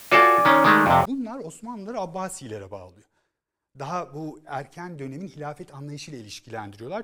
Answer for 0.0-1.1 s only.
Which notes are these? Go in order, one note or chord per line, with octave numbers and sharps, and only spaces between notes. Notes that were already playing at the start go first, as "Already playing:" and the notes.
F4 F#4 A4 D5 G#5
D#3 C#4
D#3 G#3 A3
F2 C3